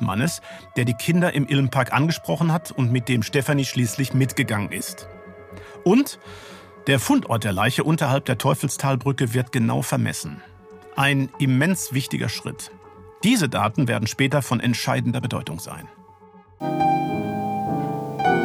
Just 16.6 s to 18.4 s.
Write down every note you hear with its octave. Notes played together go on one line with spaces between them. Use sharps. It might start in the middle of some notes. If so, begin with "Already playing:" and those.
Already playing: D3 F3 A3 C4 D#4 G5
G5
A2 E3 G#3
C#3 E3 A3 D4
G5
C3 F3 A#3 F#5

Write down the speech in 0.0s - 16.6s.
Mannes, der die Kinder im Ilmenpark angesprochen hat und mit dem Stefanie schließlich mitgegangen ist. Und der Fundort der Leiche unterhalb der Teufelstalbrücke wird genau vermessen. Ein immens wichtiger Schritt. Diese Daten werden später von entscheidender Bedeutung sein.